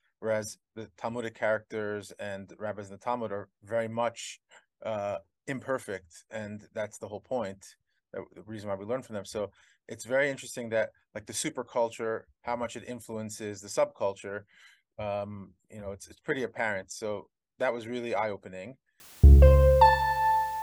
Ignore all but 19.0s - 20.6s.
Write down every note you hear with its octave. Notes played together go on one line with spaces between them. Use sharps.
C#2
C5
A5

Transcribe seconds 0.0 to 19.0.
whereas the Talmudic characters and rabbis in the Talmud are very much uh, imperfect, and that's the whole point. The reason why we learn from them. So it's very interesting that like the super culture, how much it influences the subculture. Um, you know, it's it's pretty apparent. So that was really eye opening.